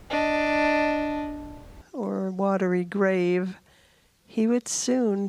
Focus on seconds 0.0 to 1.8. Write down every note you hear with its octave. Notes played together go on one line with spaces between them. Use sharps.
D4 D#5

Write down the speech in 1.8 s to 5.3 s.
or watery grave. He would soon